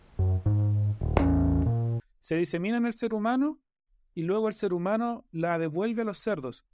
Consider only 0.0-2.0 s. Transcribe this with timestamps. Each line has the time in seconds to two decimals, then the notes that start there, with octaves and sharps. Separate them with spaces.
0.19 F#2
0.46 G#2
1.01 D#1
1.20 A1 E2 C#4
1.66 A#2